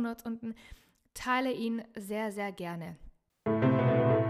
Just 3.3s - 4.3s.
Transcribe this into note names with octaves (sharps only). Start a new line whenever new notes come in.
A2 A3
C3 C4
B2 B3
A2 A3
B2 B3
A2 A3